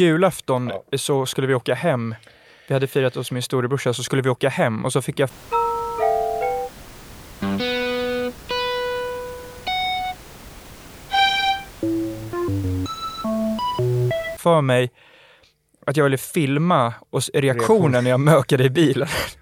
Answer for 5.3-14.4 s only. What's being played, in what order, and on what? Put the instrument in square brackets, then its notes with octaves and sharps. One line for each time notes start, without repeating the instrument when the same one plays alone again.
[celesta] A#4 A#5 E6
A4 E5 F5 G5
B4 G5
[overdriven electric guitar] G2
B3
B4
F#5
[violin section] G5
[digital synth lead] A2
F4
G2
F#2
E6
A3
B5
B2
E5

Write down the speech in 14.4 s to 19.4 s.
för mig att jag ville filma och reaktionen när jag mökade i bilen.